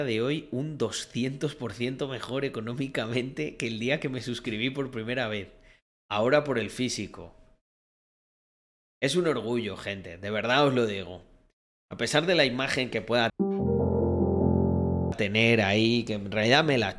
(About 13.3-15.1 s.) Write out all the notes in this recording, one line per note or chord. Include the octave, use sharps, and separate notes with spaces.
G3
F1
A#4
F1
A#4
F2
G3
F1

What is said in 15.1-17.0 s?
tener ahí, que en realidad me la